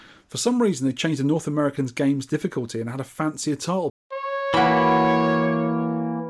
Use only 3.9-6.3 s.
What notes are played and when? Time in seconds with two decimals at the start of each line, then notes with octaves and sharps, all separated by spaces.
4.12 C#5
4.54 E3 A#3 F#4 B5